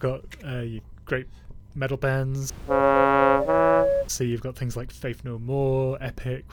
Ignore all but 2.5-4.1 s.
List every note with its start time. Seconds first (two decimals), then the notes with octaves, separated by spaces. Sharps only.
2.69 C#3 C5
2.82 C#5
2.94 C5
3.07 C#5
3.19 C5
3.39 D5
3.47 E3 C#5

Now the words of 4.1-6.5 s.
So you've got things like Faith No More, Epic,